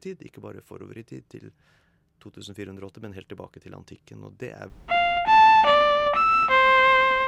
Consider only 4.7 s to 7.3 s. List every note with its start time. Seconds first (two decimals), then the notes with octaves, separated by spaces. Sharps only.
4.89 F5
5.26 A5
5.65 D5
6.15 E6
6.50 C5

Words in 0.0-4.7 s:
tid, ikke bare forover i tid, til 2408, men helt tilbake til antikken. Og det er